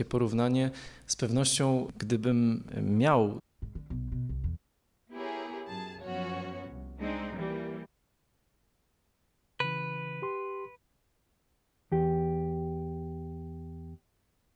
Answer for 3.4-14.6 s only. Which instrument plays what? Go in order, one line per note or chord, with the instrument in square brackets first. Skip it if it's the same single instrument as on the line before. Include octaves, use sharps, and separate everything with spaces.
[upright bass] G#2
D3
B1
B2
C2
E2
[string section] B3 E4 G4 G#4 A#4 C#5
F#2 G#4 A5
F#2 F3 B3 C#4 F#4 C#5
C2
G#3 C4 D4 D#4
E3 G3 A#3
[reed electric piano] C#3 E3 [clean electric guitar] B4
[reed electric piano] G4 C6
[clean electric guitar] E2 G4